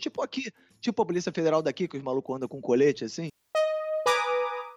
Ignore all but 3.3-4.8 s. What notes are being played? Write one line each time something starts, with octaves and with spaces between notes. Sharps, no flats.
D#5
B4 G#5 A#5 D6 D#6